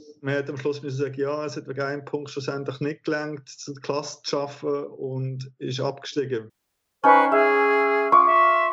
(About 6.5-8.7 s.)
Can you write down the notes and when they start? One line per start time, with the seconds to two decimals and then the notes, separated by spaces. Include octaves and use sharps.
7.04 C#4 D#4 B4 C5 G5 C#6
7.32 G#4 E5
8.12 F4 C#6 D6
8.24 E5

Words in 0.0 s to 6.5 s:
man hat am Schluss müssen sagen, ja, es hat wegen einem Punkt schlussendlich nicht gelangt, zur Klasse zu schaffen und ist abgestiegen.